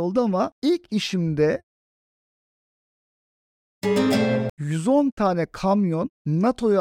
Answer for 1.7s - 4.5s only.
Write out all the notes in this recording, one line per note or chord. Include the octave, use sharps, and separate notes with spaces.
G3 G#4
G#2 C4 G#4 A#4 D5
B2 A3 C5 E5 F5 G5